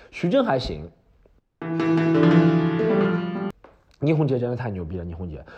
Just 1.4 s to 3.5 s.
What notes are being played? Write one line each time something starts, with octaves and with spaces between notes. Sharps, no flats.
E3
E3
E3
D3
F3
E3
A3
G3
F3
G3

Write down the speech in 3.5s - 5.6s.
倪虹洁真的太牛逼了，倪虹洁。